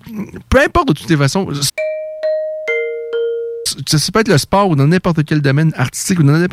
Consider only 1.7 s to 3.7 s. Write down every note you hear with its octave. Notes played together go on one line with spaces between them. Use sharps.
D#5 D7
D#5
A#4 C7
A#4